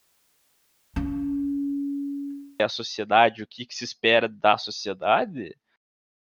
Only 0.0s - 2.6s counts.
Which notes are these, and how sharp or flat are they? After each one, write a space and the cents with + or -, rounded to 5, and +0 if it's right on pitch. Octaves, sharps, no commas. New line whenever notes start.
C#4 +25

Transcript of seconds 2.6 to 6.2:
é a sociedade, o que, que se espera da sociedade,